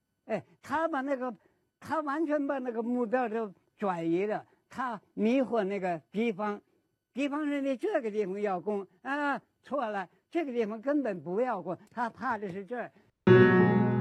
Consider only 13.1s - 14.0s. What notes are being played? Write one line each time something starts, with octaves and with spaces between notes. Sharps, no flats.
B2 F#3
G#3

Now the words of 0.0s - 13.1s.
哎，他把那个，他完全把那个目标都转移了。他迷惑那个敌方，敌方认为这个地方要攻啊，错了，这个地方根本不要攻，他怕的是这儿，